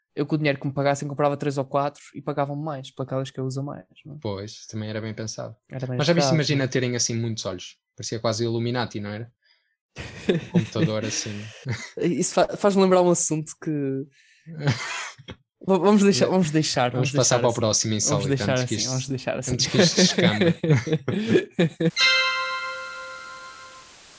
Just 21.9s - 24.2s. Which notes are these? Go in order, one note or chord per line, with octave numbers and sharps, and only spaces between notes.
C5 C6 E6 F6 B6 C7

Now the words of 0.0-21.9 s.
eu com o dinheiro que me pagassem comprava três ou quatro e pagavam mais aquelas que eu uso mais. Não? É? Pois, também era bem pensado. Era bem Mas já viste, imagina terem assim muitos olhos. Parecia quase Illuminati, não era? Computador assim. Isso faz-me lembrar um assunto que. Vamos deixar, vamos deixar. Vamos, vamos passar deixar para assim. o próximo insólito. Vamos deixar assim, isto, vamos deixar assim. Antes que isto descambe.